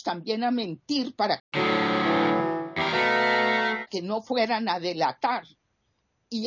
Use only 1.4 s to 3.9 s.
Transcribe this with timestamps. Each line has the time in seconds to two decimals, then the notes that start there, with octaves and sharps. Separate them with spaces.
1.55 A2 D3 F3 F#3
2.06 E3
2.77 E2 E4 G4 A#4
2.93 B2 A3 F5 A#5